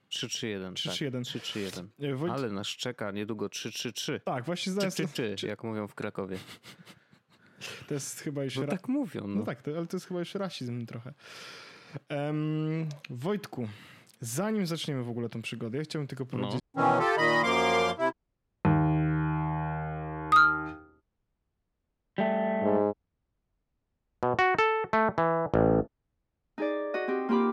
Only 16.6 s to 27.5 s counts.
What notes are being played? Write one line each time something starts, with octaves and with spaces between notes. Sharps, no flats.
B2 D#3 E3 C4 C#4
F4 G4 A4
A#2 D#3 D#5 B5
F#2 F3 A#3 F5 C6 D6
C3 E4
D#2
D#6 F6
G3 A3
G#2
B2
F#4
A4
A3
E3
A1
D#4 G#4 D5
F#4 D#5
C4 G4
A#3 F4 G4 B5 D6